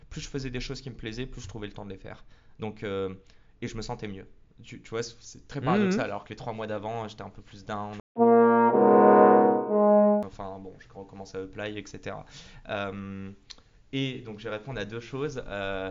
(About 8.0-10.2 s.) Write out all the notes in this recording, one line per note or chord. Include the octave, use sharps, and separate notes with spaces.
A#2 A#3
C#2 G#2 B2 G#3 A#4
G#3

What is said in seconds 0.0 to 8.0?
plus je faisais des choses qui me plaisaient, plus je trouvais le temps de les faire. Donc, euh, et je me sentais mieux. Tu, tu vois, c'est- très paradoxal. Alors que les trois mois d'avant, j'étais un peu plus down.